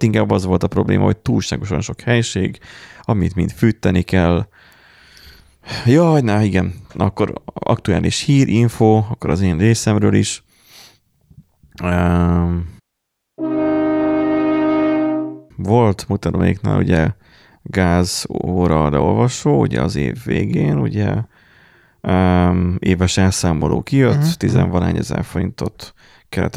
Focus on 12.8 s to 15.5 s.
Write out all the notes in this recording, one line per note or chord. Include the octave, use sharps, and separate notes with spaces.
C3 D#4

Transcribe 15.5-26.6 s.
volt mutatóméknál ugye gáz óra olvasó, ugye az év végén, ugye um, éves elszámoló kijött, Mhm. uh-huh. tizenvalány ezer forintot kellett